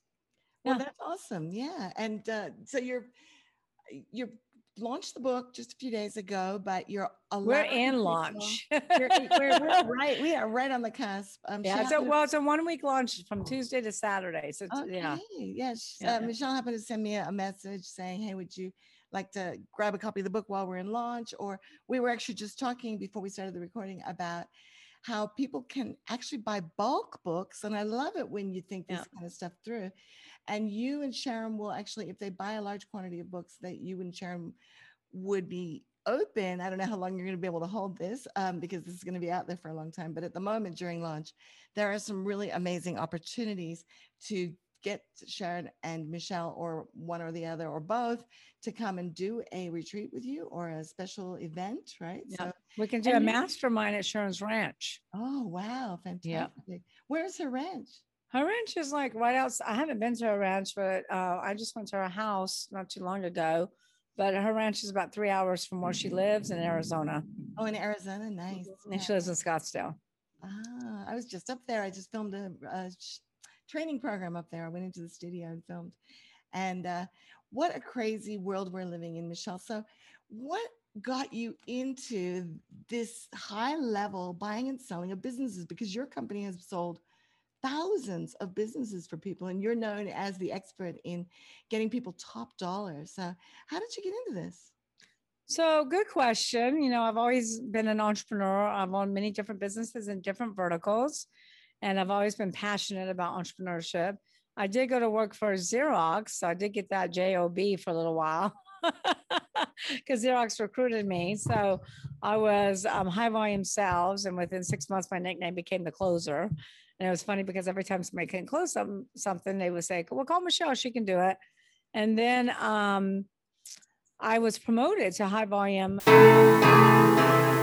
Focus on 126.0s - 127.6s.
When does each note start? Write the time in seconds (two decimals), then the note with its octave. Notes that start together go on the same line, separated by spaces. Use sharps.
126.07 C3 E3 A3 A4
126.62 C3 E3 A3 G#4
127.17 C3 E3 A3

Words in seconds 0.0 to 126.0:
yeah. Well, that's awesome. Yeah. And uh, so you're, you're launched the book just a few days ago, but you're we're in launch. we're, we're, we're, right. We are right on the cusp. Um, yeah. So, well, it's a one week launch from Tuesday to Saturday. So, okay. yeah. Yes. Yeah. Uh, Michelle happened to send me a message saying, Hey, would you like to grab a copy of the book while we're in launch? Or we were actually just talking before we started the recording about how people can actually buy bulk books. And I love it when you think this yeah. kind of stuff through. And you and Sharon will actually, if they buy a large quantity of books, that you and Sharon would be open. I don't know how long you're going to be able to hold this um, because this is going to be out there for a long time. But at the moment during launch, there are some really amazing opportunities to get Sharon and Michelle or one or the other or both to come and do a retreat with you or a special event, right? Yeah. So we can do a mastermind at Sharon's ranch. Oh, wow. Fantastic. Yeah. Where's her ranch? Her ranch is like right outside. I haven't been to her ranch, but uh, I just went to her house not too long ago. But her ranch is about three hours from where she lives in Arizona. Oh, in Arizona. Nice. And she lives in Scottsdale. Ah, I was just up there. I just filmed a, a training program up there. I went into the studio and filmed. And uh, what a crazy world we're living in, Michelle. So, what got you into this high level buying and selling of businesses? Because your company has sold thousands of businesses for people, and you're known as the expert in getting people top dollar. So, how did you get into this? So, good question. You know, I've always been an entrepreneur. I've owned many different businesses in different verticals and I've always been passionate about entrepreneurship. I did go to work for Xerox, so I did get that job for a little while because Xerox recruited me. So I was um, high volume sales, and within six months, my nickname became the closer. And it was funny because every time somebody couldn't close some, something, they would say, "Well, call Michelle; she can do it." And then um, I was promoted to high volume.